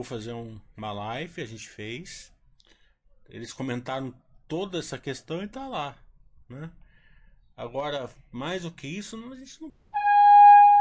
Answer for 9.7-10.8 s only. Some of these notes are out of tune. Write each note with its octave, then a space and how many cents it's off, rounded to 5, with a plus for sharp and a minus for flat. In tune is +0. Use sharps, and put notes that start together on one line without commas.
G#5 -20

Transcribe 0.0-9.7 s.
fazer um, uma live, a gente fez. Eles comentaram toda essa questão e tá lá, né? Agora, mais do que isso, a gente não